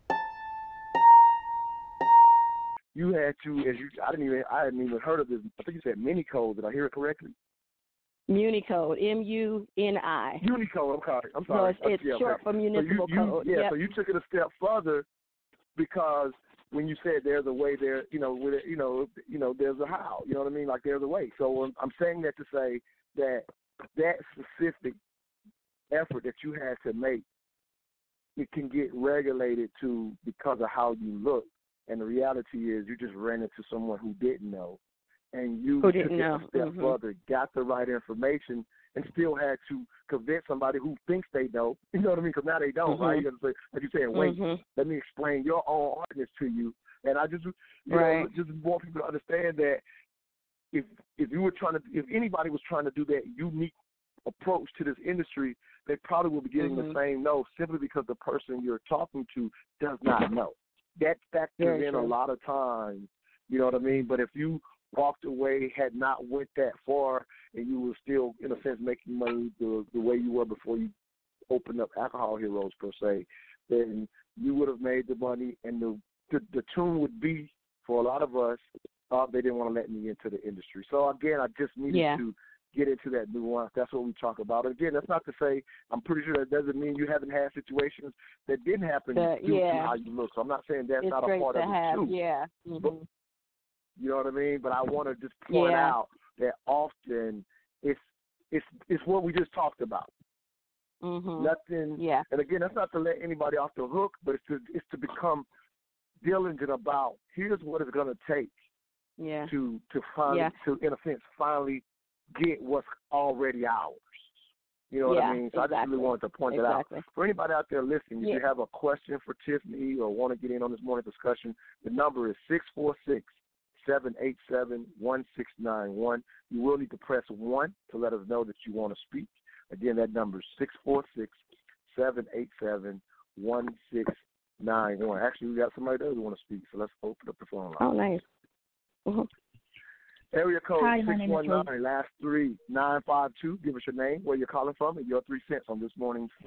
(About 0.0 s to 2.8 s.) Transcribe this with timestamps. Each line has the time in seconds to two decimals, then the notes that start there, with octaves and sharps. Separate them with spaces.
0.10 A5
0.95 A#5
2.01 A#5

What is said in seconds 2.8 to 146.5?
You had to, as you, I didn't even, I hadn't even heard of this. I think you said mini code. Did I hear it correctly? Municode, M U N I. Municode. I'm sorry. I'm So sorry. it's, it's Yeah, short okay. for So you- municipal you, code. Yeah. Yep. So you took it a step further because when you said there's a way there, you know, with it, you know, you know, there's a how. You know what I mean? Like there's a way. So I'm, I'm saying that to say that that specific effort that you had to make, it can get regulated to because of how you look. And the reality is, you just ran into someone who didn't know, and you Who took didn't it know. a step Mhm. further, got the right information, and still had to convince somebody who thinks they know. You know what I mean? Because now they don't, right? Mhm. You say, like you saying, wait, Mhm. let me explain your own ordinance to you. And I just, you know, just want people to understand that if if you were trying to, if anybody was trying to do that unique approach to this industry, they probably will be getting Mhm. the same no simply because the person you're talking to does not know. That factors in a lot of times. You know what I mean? But if you walked away, had not went that far, and you were still, in a sense, making money the the way you were before you opened up Alcohol Heroes per se, then you would have made the money, and the the, the tune would be for a lot of us. Uh, they didn't want to let me into the industry. So again, I just needed Yeah. to get into that nuance. That's what we talk about. Again, that's not to say I'm pretty sure that doesn't mean you haven't had situations that didn't happen That- due to yeah. how you look. So I'm not saying that's it's not a part to of it have. too. Yeah. But Mhm. you know what I mean? But I want to just point Yeah. out that often it's it's it's what we just talked about. Mhm. Nothing. Yeah. And again, that's not to let anybody off the hook, but it's to it's to become diligent about here's what it's going to take Yeah. to to finally Yeah. to in a sense finally get what's already ours. You know what I mean? So I just really wanted to point that out. For anybody out there listening, if you have a question for Tiffany or want to get in on this morning discussion, the number is six four six seven eight seven one six nine one. You will need to press one to let us know that you want to speak. Again, that number is six four six seven eight seven one six nine one. Actually, we got somebody there who want to speak, so let's open up the phone line. Oh, nice. Mhm. Area code Hi, my six name is one nine, last three nine five two. Give us your name, where you're calling from, and your three cents on this morning's